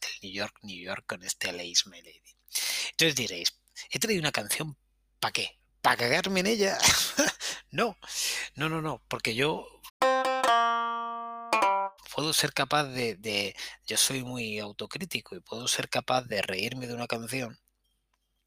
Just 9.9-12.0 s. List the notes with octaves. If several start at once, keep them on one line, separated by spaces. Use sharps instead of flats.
C4
C4
C4
A#3
A3
G3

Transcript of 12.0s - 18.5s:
puedo ser capaz de, yo soy muy autocrítico y puedo ser capaz de reírme de una canción